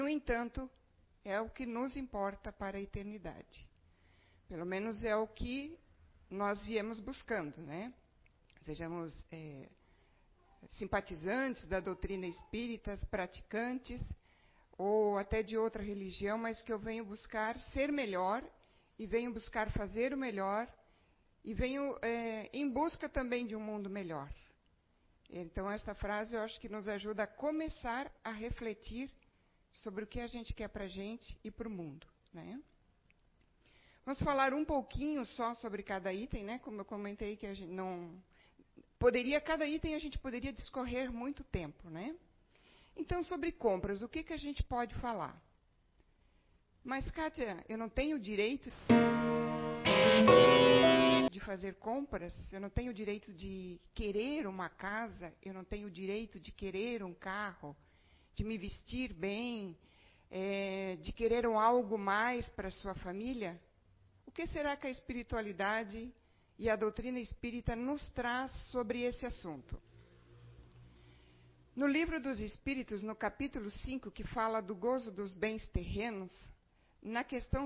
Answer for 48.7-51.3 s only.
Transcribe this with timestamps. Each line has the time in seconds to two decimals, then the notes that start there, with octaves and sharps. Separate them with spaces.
48.89 D#3 A#3
49.86 F3 G3 G#3 E4
50.03 A3
50.28 E2 C3 E3 F#4 B4 C#6
50.83 E4